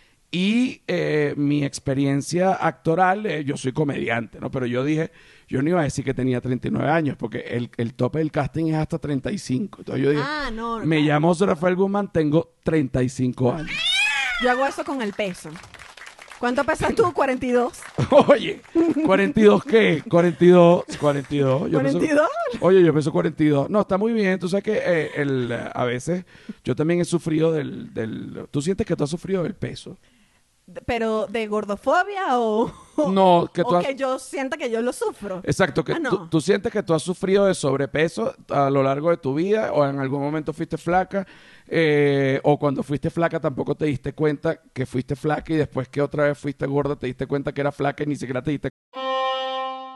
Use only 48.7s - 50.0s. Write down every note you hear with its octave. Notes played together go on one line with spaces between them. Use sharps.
C4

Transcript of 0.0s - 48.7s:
Y eh, mi experiencia actoral, eh, yo soy comediante, ¿no? Pero yo dije, yo no iba a decir que tenía 39 años, porque el, el tope del casting es hasta 35. Entonces yo dije, Ah, no. me claro. llamo Rafael Guzmán, tengo 35 años. Yo hago eso con el peso. ¿Cuánto pesas tú? 42. Oye, ¿42 qué? 42, 42. Yo peso- 42. oye, yo peso 42. No, está muy bien. Tú sabes que eh, el, a veces yo también he sufrido del, del... ¿Tú sientes que tú has sufrido del peso? ¿Pero de gordofobia o, No, que tú o has- que yo sienta que yo lo sufro? Exacto, que Ah, no. tú, tú sientes que tú has sufrido de sobrepeso a lo largo de tu vida o en algún momento fuiste flaca eh, o cuando fuiste flaca tampoco te diste cuenta que fuiste flaca y después que otra vez fuiste gorda te diste cuenta que era flaca y ni siquiera te diste